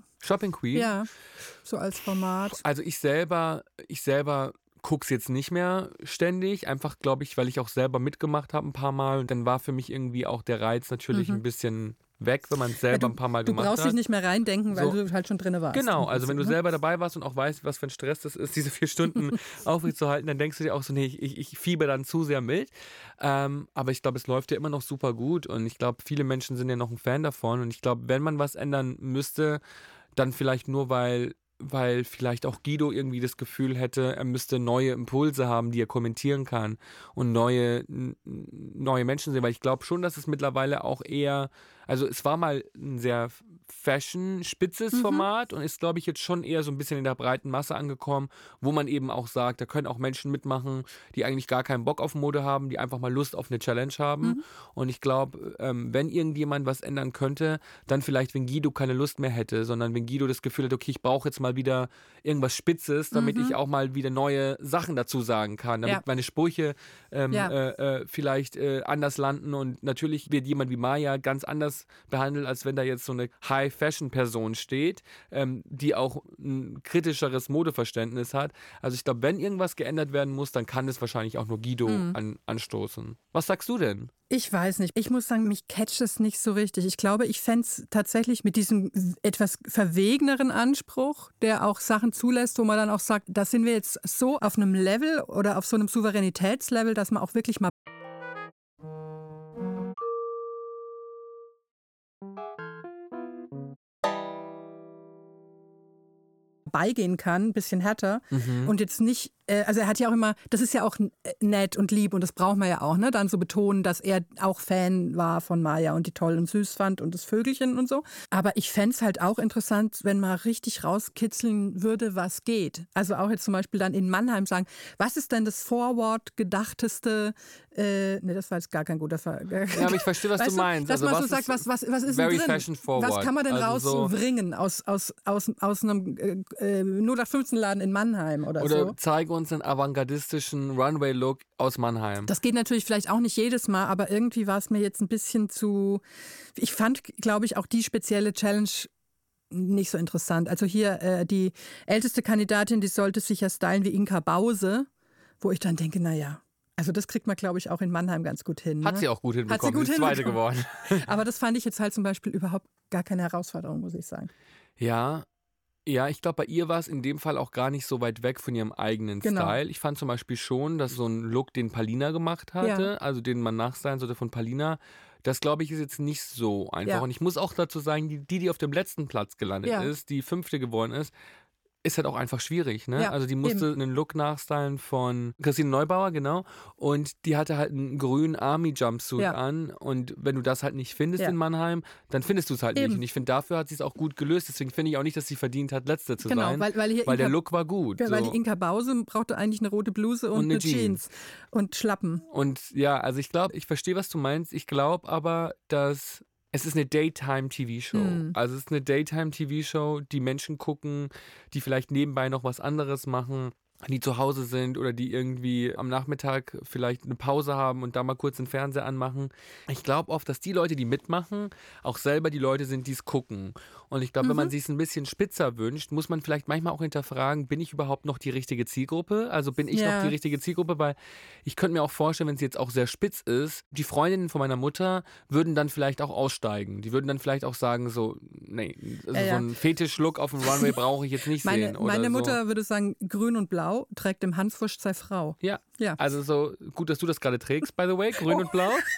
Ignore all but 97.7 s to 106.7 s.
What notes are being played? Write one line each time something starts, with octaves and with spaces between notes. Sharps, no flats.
E3 A#4 D5
C5 G5
B4
G#4
D#3
F#3 A#3
A#4 D6
G3
G#4 E5 F#5 G#5 D6
E3 A4 C6 F6 G6 G#6
F4
B3 E4 F4
C#3 B3
E3 G3 D#5 A5